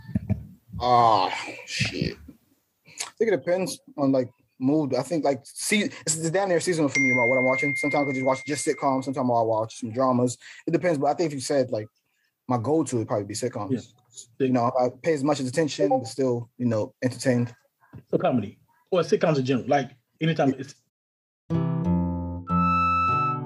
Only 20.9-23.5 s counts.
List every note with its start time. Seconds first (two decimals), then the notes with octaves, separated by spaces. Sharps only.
21.50 C3 E3
21.84 F2
22.49 F2 E6
23.08 B2 D3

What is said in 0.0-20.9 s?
Oh shit. I think it depends on like mood. I think like see it's, down there seasonal for me about what I'm watching. Sometimes I just watch just sitcoms, sometimes I'll watch some dramas. It depends, but I think if you said like my go-to would probably be sitcoms. Yeah. You know, I pay as much as attention, but still, you know, entertained. So comedy or sitcoms in general, like anytime it's